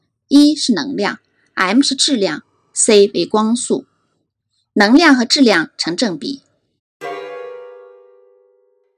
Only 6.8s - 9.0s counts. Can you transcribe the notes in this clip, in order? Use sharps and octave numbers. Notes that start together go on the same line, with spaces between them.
G4 G#4 A#4 B4 C#5 F5